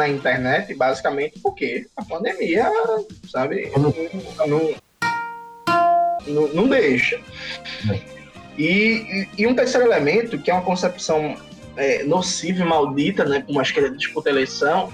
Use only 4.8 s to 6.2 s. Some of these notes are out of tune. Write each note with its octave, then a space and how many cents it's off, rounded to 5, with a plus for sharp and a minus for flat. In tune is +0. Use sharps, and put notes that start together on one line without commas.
A#4 +5
F4 -20